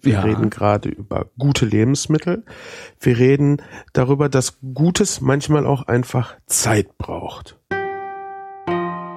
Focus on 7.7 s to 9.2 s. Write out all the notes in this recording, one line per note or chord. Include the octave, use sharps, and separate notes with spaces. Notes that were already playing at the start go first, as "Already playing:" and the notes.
G4
F3 D#5